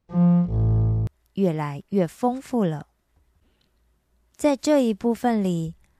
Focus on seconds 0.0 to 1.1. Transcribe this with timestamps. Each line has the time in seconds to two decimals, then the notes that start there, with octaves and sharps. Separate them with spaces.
0.11 F3
0.50 A1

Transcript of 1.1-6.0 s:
越来越丰富了。在这一部分里，